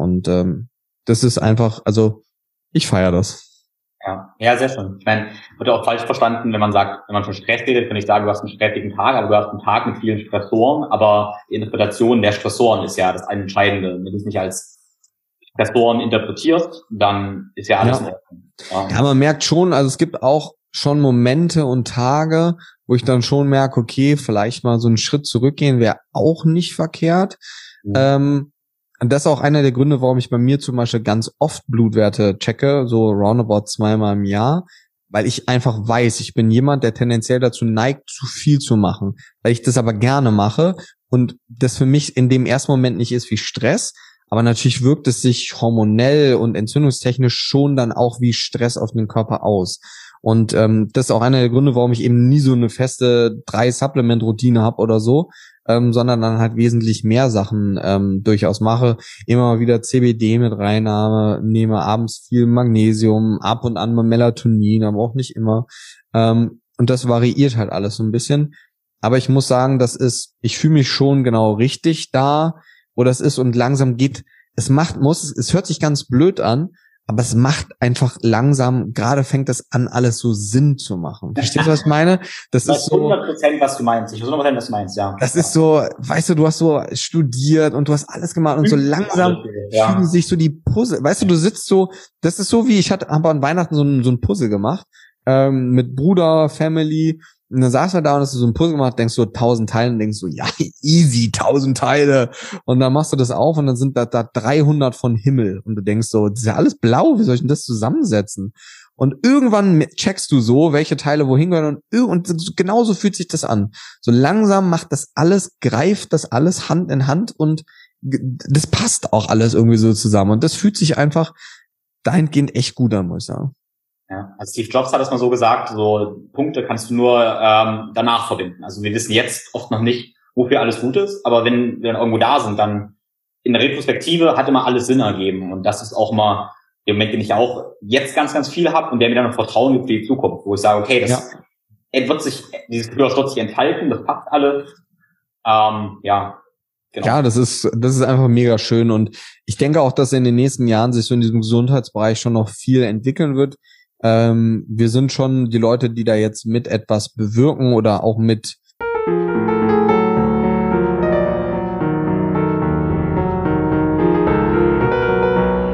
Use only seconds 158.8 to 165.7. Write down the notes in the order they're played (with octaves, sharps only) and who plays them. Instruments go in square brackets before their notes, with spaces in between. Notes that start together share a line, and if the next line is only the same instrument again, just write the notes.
[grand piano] A#4
A4
F3 G#4
A#4
A2
A4
A2
G#4
F#3 A4
D2
F#3
F3 A#4
A#1 D#5
D5
A#1
F#3
D#3
F#2
D#3 A4
D#2
F1
F#3
D#3
D#3
F3 G#4
G#4
C#2 A4
F3 A#4
B2 A#4
B4
A#4
F#3
B4
B1